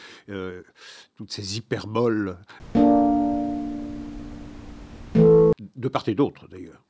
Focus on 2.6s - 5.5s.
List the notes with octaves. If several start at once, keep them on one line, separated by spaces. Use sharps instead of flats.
A#3 D4
E3 A3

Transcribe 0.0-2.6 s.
euh, toutes ces hyperboles,